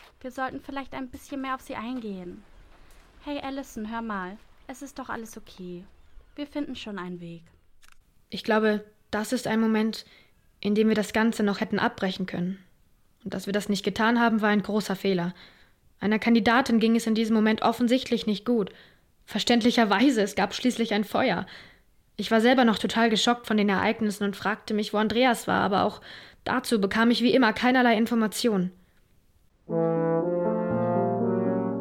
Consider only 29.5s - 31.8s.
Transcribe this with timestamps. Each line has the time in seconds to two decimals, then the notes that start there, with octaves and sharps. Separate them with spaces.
29.69 E3 A3
29.96 D4
30.20 F3 F#4
30.45 A3
30.70 A#2
30.95 G3
31.20 F#3 A#3
31.45 C#4